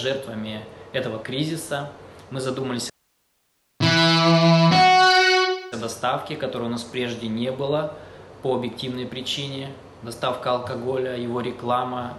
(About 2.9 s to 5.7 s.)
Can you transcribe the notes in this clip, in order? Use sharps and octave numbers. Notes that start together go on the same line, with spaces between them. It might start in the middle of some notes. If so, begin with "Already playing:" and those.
E3
F#4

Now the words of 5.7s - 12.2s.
о доставке, которой у нас прежде не было– по объективной причине. Доставка алкоголя, его реклама,